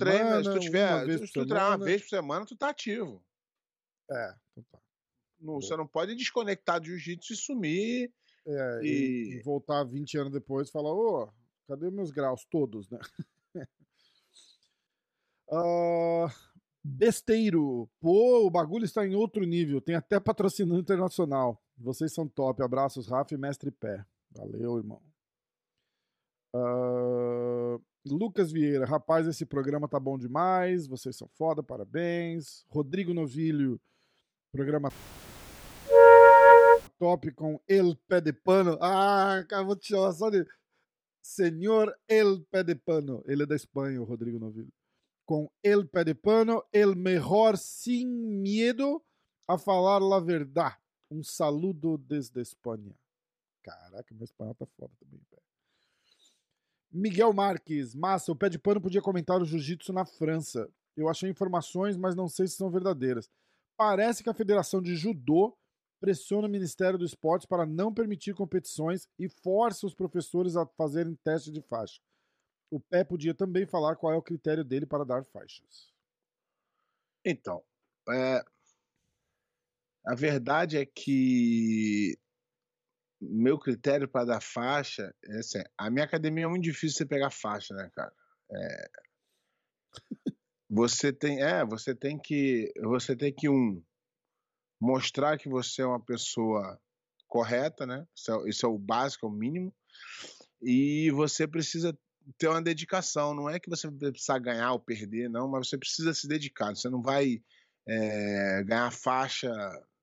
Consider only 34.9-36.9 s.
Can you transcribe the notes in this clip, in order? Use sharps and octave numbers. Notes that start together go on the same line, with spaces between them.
A#4 C#5